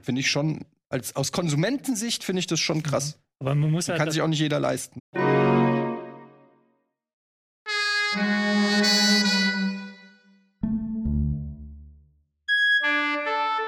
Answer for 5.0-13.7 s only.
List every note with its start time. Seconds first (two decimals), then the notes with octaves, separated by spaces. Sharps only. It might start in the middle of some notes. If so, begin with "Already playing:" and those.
5.16 C#3 F#3 A#3 D#4 F4 B5
7.67 G#4
8.16 G#3 F#4
8.83 B4
9.24 G3 B4
10.63 A3
11.05 D2
12.48 G#6
12.83 D4
13.26 A4